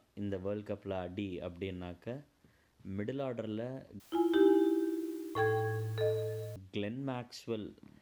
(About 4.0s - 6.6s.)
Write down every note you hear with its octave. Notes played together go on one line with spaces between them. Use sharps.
E4 F4 G#5
D#4 E4 G4
A2 A4 G5 G#6
A4 D#5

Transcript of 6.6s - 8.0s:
கிளென் மேக்ஸ்வெல்